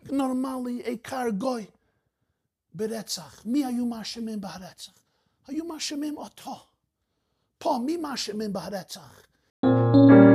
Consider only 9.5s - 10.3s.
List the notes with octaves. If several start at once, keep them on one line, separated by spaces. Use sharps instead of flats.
A#2 C4
C#4
G3 A#3 C#4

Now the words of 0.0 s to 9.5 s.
נורמלי, עיקר גוי, ברצח, מי היו מאשימים ברצח? היו מאשימים אותו. פה, מי מאשימים ברצח?